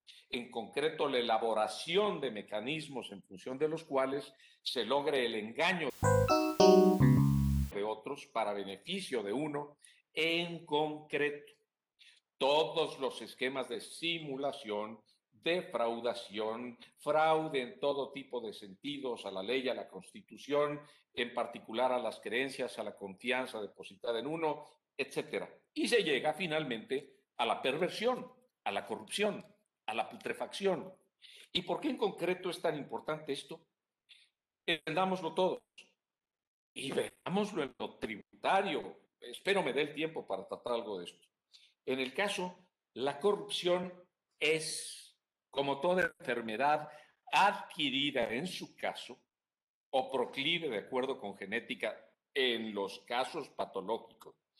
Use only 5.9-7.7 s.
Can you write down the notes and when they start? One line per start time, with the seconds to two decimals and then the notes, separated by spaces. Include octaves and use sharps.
6.03 G#1 B4 C5
6.28 D#4 F#4 E6
6.60 F#3 G3 D#4 F#4
7.00 C#2 B2
7.17 C#2